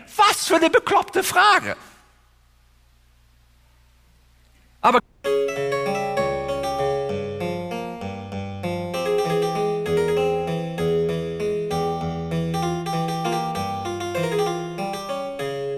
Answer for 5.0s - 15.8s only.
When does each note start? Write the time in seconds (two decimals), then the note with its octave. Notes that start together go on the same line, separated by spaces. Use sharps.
5.25 C#4 G#4
5.48 E5
5.56 C#3
5.72 C#5
5.86 G3
5.95 E5
6.17 C#2 C#5
6.49 C#4
6.63 G4
6.79 C#3
7.09 G2
7.41 F3
7.71 A#3
8.02 G2
8.32 G2
8.64 F3
8.94 C4 G4
9.06 G#4
9.18 G4
9.25 E3 G#4
9.42 G4
9.55 G#3
9.86 E2 G#4
9.97 A#4
10.08 G#4
10.17 C4
10.48 E3
10.78 E2 G#4
11.09 E3
11.40 G#3
11.71 E2 G4
12.01 E2
12.31 E3
12.54 G4
12.63 F4
12.86 G4
12.93 E3
13.08 G4
13.25 A#3 F4
13.32 G4
13.55 G2 G4
13.85 F4
14.00 F4
14.15 E3 C5
14.23 A#4
14.32 G#4
14.39 G4
14.46 F4
14.78 G3
14.94 G4
15.09 C#4
15.39 C#3 G#4